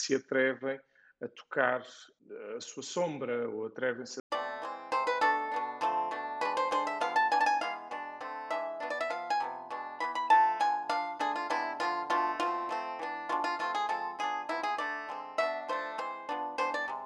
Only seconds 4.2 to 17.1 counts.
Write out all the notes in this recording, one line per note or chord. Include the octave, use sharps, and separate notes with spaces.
B2 A3 C4 D5
E3 G#3 C4
C3 G#3 C4 C5
B4
B2 A3 D4 A4
B2 B3 D4
D3 F3 A3 C4
B2 A3 D4
B2 G#3 D4 B4
C5
D3 G#3 D4 C5
E5
D3 F3 G#3 B3 F5
A5
E3 B3 D4 G#5
A5
G#5
E3 G#3 B3 F5
B2 G#3 D4
D3 A3 C4
E3 G#3 D4 E5
B2 B3 D4
D5
E5
F3 B3 F5
G#5
C3 F3 B3
B2 G#3 D4
E3 G#3 B3 B5
B5
D3 F3 A3 A5
D3 F3 B3 G#5
F3 B3 D4 F5
D3 A3 D4 G#4
F4
C3 G#3 B3 D4 E4
D3 F3 G#3 B3 F4
B2 A3 D4 F4
B2 A3 C4 F4
F3 A3 C4
E3 B3 D4
B2 G#3 D4 F4
F4
F3 A3 C4 F4
G#4
F3 G#3 C4 A4
F3 B3 D4 G#4
C3 F3 B3 E4
G#4
D3 A3 D4 D5
D3 G#3 C4
B2 B3 D4 E5
F3 A3 D4 C5
E3 G#3 C4 C5
F3 B3 D4
E3 G#3 B3 D4 C5
D5
C3 G#3